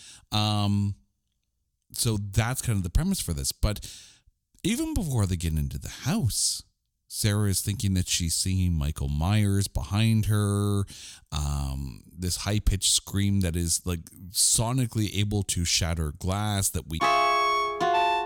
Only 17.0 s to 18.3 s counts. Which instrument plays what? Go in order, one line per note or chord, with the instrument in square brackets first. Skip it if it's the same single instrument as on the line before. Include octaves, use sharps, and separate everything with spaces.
[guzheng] F4 G#4 E5 [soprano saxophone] C#6
[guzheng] F4 F#4
[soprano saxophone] A5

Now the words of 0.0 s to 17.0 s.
Um, so that's kind of the premise for this. But even before they get into the house, Sarah is thinking that she's seeing Michael Myers behind her. Um, this high pitched scream that is like sonically able to shatter glass, that we